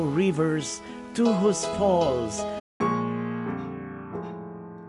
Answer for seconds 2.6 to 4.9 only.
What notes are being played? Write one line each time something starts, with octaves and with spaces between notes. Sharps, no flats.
A#2 F3 G#3 C#6
F2 D3 G3
A2 F3 G#3